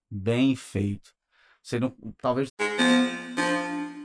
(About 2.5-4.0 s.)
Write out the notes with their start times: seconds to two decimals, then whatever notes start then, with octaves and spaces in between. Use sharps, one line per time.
2.60 G#3
2.78 F3 B3
3.37 F3 D4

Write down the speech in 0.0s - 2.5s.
bem feito. Você não, talvez